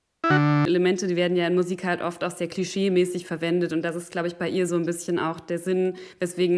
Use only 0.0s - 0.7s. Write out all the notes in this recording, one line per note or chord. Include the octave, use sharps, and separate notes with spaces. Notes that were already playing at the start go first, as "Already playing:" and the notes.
E4
D3 F#4